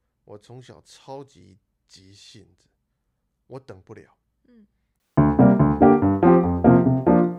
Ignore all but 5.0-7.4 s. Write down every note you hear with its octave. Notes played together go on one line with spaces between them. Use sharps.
D2
C3 G3 A#3
D2
D3 A#3 G4
G2
F3 C4 G4
F2
C3 F3 A#3
C3
F3 A#3 D4 F4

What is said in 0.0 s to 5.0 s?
我从小超级急性子，我等不了。嗯